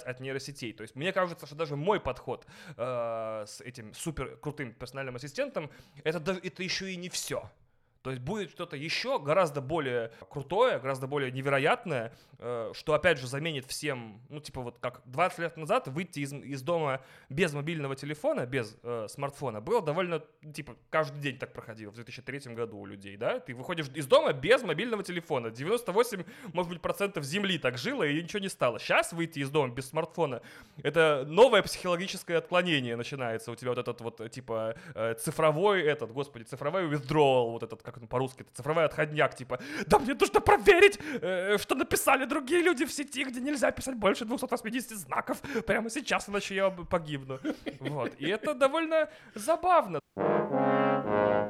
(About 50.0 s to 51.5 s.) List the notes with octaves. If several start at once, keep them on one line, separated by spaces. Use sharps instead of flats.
G2 D3 D#3 F3 G#3
C#3 G#3 C4
A#1 D#2 G#2